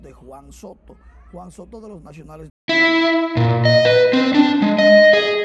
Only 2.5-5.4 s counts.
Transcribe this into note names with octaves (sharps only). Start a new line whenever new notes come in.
E4
A#2
D#5
B4
C4
D4
G#3
D#5
G#4